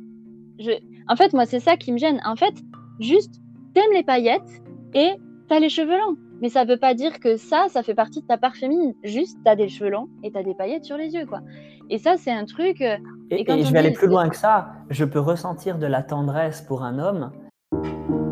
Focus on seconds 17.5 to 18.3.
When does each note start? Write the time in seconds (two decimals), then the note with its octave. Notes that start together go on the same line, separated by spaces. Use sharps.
17.72 D#2
18.09 D#3 A#3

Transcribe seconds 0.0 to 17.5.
Je... En fait, moi, c'est ça qui me gêne. En fait, juste, t'aimes les paillettes et t'as les cheveux longs. Mais ça veut pas dire que ça, ça fait partie de ta part féminine. Juste, t'as des cheveux longs et t'as des paillettes sur les yeux, quoi. Et ça, c'est un truc. Euh, et, je vais aller plus loin que ça. Je peux ressentir de la tendresse pour un homme,